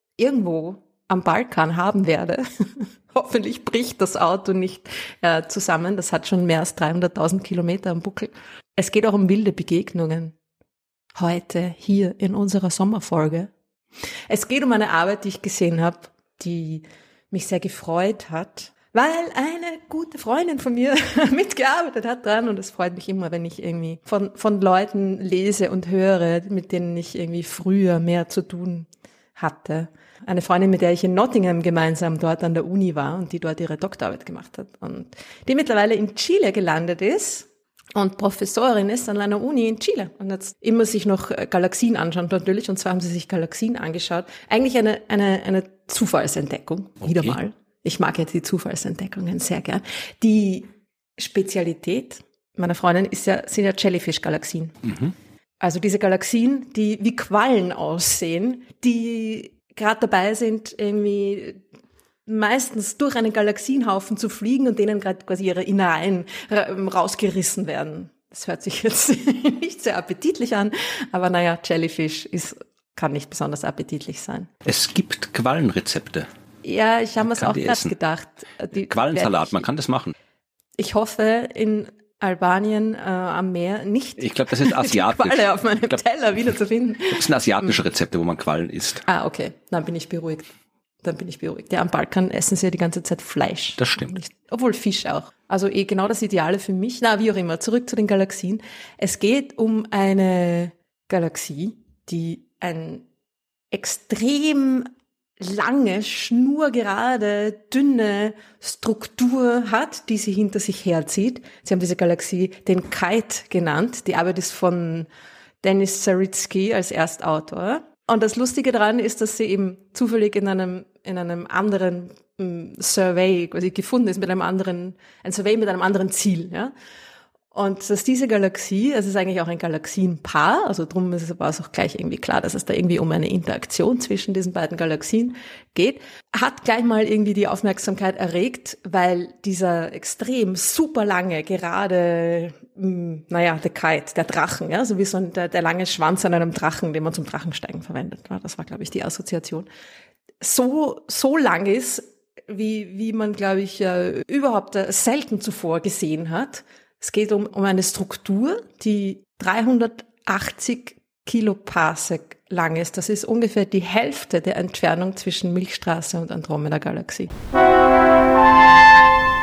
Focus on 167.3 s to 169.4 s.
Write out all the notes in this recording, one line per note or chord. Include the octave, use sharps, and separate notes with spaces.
C4 E4 F#4
E4 F#4
A5 C6